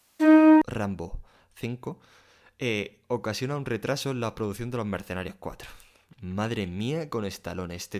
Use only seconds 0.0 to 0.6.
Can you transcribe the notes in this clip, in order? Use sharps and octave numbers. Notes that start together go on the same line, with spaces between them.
D#4